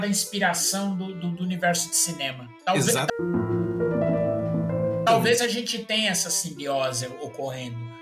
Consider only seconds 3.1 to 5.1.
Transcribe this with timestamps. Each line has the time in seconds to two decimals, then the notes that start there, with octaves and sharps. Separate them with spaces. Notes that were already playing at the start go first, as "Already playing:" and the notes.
Already playing: A#4
3.19 F3
3.34 A2
3.49 F3
3.64 F3
3.80 E3 A#4
3.91 A2 D5
4.01 E5
4.09 A2 D5
4.25 E3
4.40 E3
4.54 A2
4.69 E3 C5
4.85 E3